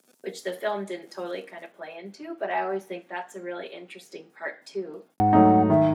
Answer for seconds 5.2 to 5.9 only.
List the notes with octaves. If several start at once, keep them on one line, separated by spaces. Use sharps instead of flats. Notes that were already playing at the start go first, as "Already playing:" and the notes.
Already playing: G#2 F#5
F#3 A3 D#4
D#3 E5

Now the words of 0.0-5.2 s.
which the film didn't totally kind of play into but i always think that's a really interesting part too